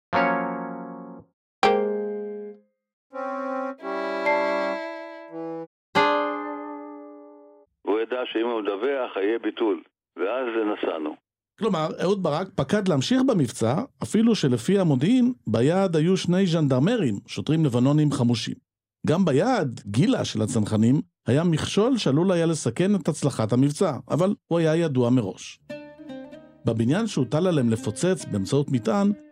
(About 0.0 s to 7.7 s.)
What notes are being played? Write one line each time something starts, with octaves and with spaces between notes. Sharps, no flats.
F3 F#3 A#3 C#4 C#5
G#3 A#3 G4 C5
C4 C#4
G3 C#4 E4
D5 A5 C7
E3
D4 G#4 C5